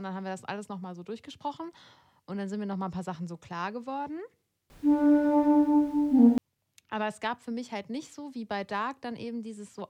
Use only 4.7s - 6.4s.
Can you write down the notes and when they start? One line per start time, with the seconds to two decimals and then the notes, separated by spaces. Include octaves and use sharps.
4.84 D4
6.11 C4
6.19 A#3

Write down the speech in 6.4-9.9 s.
Aber es gab für mich halt nicht so wie bei Dark dann eben dieses so